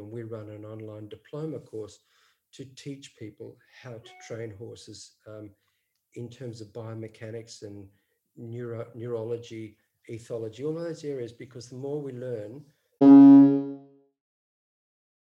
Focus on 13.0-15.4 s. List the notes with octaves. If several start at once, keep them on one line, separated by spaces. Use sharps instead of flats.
C#3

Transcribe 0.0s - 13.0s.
And we run an online diploma course to teach people how to train horses um, in terms of biomechanics and neuro, neurology, ethology, all of those areas, because the more we learn,